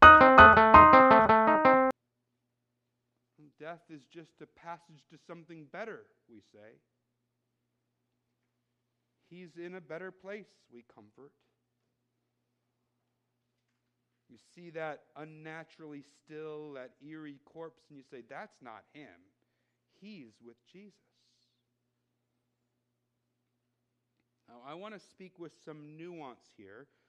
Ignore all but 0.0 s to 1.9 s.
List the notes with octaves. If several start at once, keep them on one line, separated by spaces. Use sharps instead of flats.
D#4 D#6 F#6
C4
A3 D#6 F#6
A3
D#4 C6 D#6
C4
A3
A3
D#4
C4